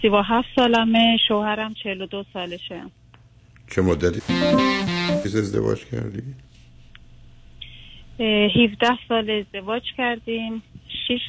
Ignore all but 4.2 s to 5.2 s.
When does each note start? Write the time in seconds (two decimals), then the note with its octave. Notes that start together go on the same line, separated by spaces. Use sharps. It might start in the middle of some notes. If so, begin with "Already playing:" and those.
4.29 F3 C4
4.41 D4
4.53 C4
4.58 G3
4.88 F3
5.09 D4